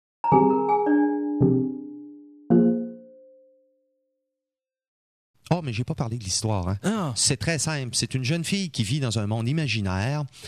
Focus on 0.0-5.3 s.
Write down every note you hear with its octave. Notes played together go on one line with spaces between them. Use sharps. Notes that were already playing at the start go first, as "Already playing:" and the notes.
A#5
D#3 G3 C4 G4 G#4 G#5
A#4 A#5
G#4 G#5
D4 D5
C3 F3 C4 G4
F3 A#3 F4 G#4 C5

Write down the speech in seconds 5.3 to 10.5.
Oh, mais j'ai pas parlé de l'histoire. Hein. Ah. C'est très simple. C'est une jeune fille qui vit dans un monde imaginaire,